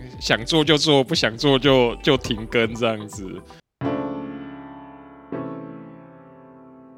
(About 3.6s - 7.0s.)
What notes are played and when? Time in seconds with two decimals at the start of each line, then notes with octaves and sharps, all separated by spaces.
3.81 C#2 C#3 F3 A3 D4
5.32 C3 E3 A3 C#4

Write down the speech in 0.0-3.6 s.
想做就做，不想做就就停更这样子，